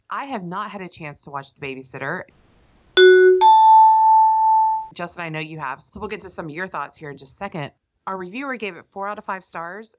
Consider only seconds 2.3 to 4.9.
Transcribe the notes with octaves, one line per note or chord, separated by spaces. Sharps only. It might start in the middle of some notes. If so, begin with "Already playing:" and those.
F#4
A5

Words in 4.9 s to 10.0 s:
Justin, I know you have. So we'll get to some of your thoughts here in just a second. Our reviewer gave it four out of five stars.